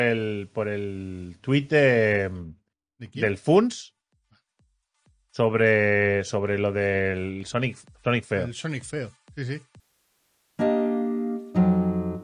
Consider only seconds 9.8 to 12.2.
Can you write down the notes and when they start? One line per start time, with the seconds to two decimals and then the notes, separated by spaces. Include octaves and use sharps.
10.59 A#3 D4 G4 D#5 F5
11.55 F2 F#3 D#4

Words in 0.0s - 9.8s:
el, por el tweet de- ¿De quién? del Funs sobre, sobre lo del Sonic, Sonic Feo. El Sonic feo. Sí, sí.